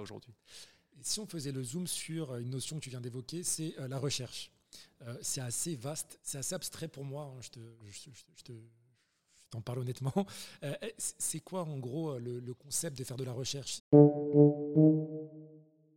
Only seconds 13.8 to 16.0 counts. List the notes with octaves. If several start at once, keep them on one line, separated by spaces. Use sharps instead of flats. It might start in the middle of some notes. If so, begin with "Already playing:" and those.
D3
D3
D#3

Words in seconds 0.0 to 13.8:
aujourd'hui. si on faisait le zoom sur une notion que tu viens d'évoquer, c'est euh, la recherche. Euh, c'est assez vaste, c'est assez abstrait pour moi. Hein, je, te, je, t'en parle honnêtement. Euh, c'est quoi en gros le, concept de faire de la recherche?